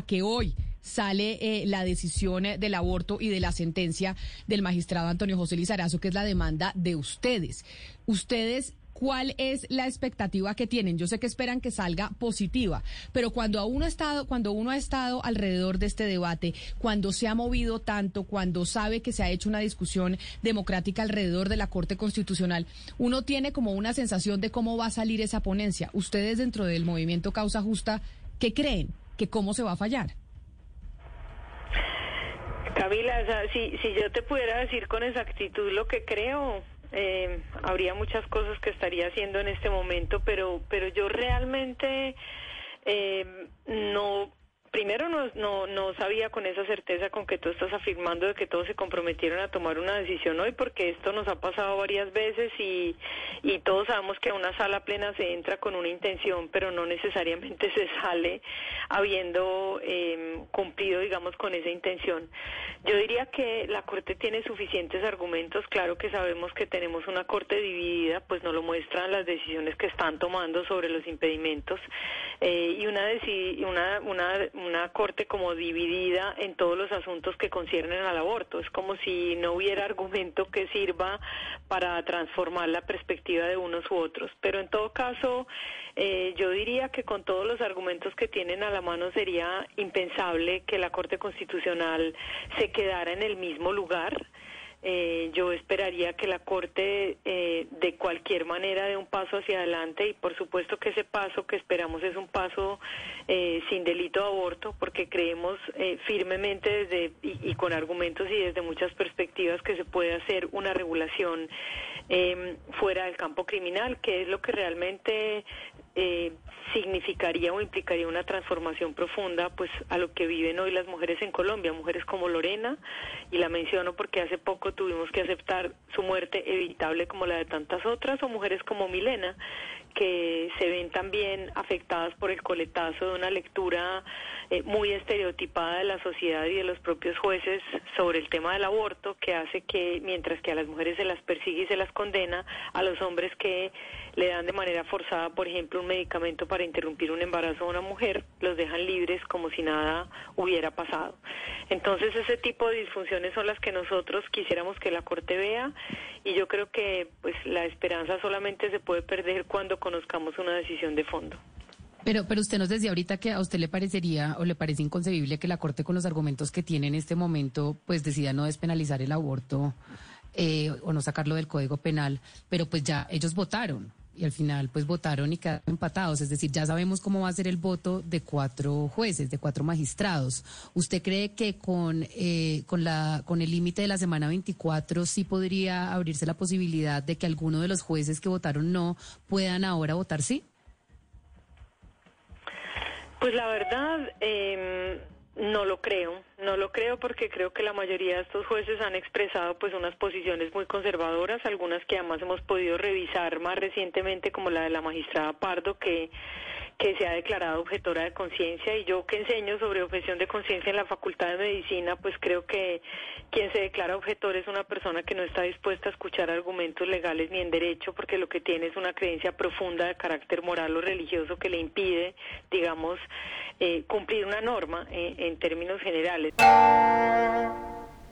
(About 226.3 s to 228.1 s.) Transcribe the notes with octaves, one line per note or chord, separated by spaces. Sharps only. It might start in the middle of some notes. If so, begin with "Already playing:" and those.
A#2 A#3 D4 B4 G5 E7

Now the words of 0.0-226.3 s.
que hoy sale eh, la decisión eh, del aborto y de la sentencia del magistrado Antonio José Lizarazo, que es la demanda de ustedes. Ustedes ¿Cuál es la expectativa que tienen? Yo sé que esperan que salga positiva, pero cuando uno ha estado, cuando uno ha estado alrededor de este debate, cuando se ha movido tanto, cuando sabe que se ha hecho una discusión democrática alrededor de la Corte Constitucional, uno tiene como una sensación de cómo va a salir esa ponencia. Ustedes dentro del movimiento Causa Justa, ¿qué creen? ¿Que cómo se va a fallar? Camila, o sea, si, si yo te pudiera decir con exactitud lo que creo, eh, habría muchas cosas que estaría haciendo en este momento, pero, pero yo realmente eh, no, primero no, no, no sabía con esa certeza con que tú estás afirmando de que todos se comprometieron a tomar una decisión hoy, porque esto nos ha pasado varias veces y, y todos sabemos que a una sala plena se entra con una intención, pero no necesariamente se sale habiendo eh, cumplido, digamos, con esa intención. Yo diría que la Corte tiene suficientes argumentos, claro que sabemos que tenemos una Corte dividida, pues nos lo muestran las decisiones que están tomando sobre los impedimentos eh, y una, una, una, una Corte como dividida en todos los asuntos que conciernen al aborto. Es como si no hubiera argumento que sirva para transformar la perspectiva de unos u otros. Pero en todo caso, eh, yo diría que con todos los argumentos que tienen a la mano sería impensable que la Corte Constitucional se quedara en el mismo lugar. Eh, yo esperaría que la Corte eh, de cualquier manera dé un paso hacia adelante y por supuesto que ese paso que esperamos es un paso eh, sin delito de aborto porque creemos firmemente desde y, con argumentos y desde muchas perspectivas que se puede hacer una regulación eh, fuera del campo criminal que es lo que realmente eh, significaría o implicaría una transformación profunda pues a lo que viven hoy las mujeres en Colombia, mujeres como Lorena, y la menciono porque hace poco tuvimos que aceptar su muerte evitable como la de tantas otras, o mujeres como Milena, que se ven también afectadas por el coletazo de una lectura eh, muy estereotipada de la sociedad y de los propios jueces sobre el tema del aborto, que hace que mientras que a las mujeres se las persigue y se las condena, a los hombres que le dan de manera forzada, por ejemplo, un medicamento para interrumpir un embarazo a una mujer, los dejan libres como si nada hubiera pasado. Entonces, ese tipo de disfunciones son las que nosotros quisiéramos que la Corte vea y yo creo que pues la esperanza solamente se puede perder cuando conozcamos una decisión de fondo. Pero, pero usted nos decía ahorita que a usted le parecería o le parece inconcebible que la Corte con los argumentos que tiene en este momento pues decida no despenalizar el aborto eh, o no sacarlo del Código Penal, pero pues ya ellos votaron y al final pues votaron y quedaron empatados, es decir, ya sabemos cómo va a ser el voto de cuatro jueces, de cuatro magistrados. ¿Usted cree que con eh, con la con el límite de la semana 24 sí podría abrirse la posibilidad de que alguno de los jueces que votaron no puedan ahora votar sí? Pues la verdad, eh, no lo creo, no lo creo porque creo que la mayoría de estos jueces han expresado pues unas posiciones muy conservadoras, algunas que además hemos podido revisar más recientemente como la de la magistrada Pardo que que se ha declarado objetora de conciencia y yo que enseño sobre objeción de conciencia en la Facultad de Medicina, pues creo que quien se declara objetor es una persona que no está dispuesta a escuchar argumentos legales ni en derecho porque lo que tiene es una creencia profunda de carácter moral o religioso que le impide, digamos, eh, cumplir una norma eh, en términos generales.